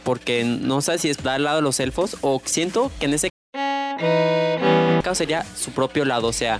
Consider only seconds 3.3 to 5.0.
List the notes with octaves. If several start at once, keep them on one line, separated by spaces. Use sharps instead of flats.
C#4
E3 D#4 B4
E3 G3 B3 C#4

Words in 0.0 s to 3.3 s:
porque no sabes si está al lado de los elfos o siento que en ese